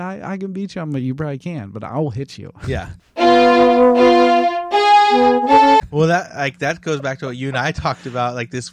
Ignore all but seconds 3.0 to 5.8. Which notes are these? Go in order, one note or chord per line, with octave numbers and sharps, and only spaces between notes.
B3 F4
F4
G#4
B3
B3
C#4 A4
C#4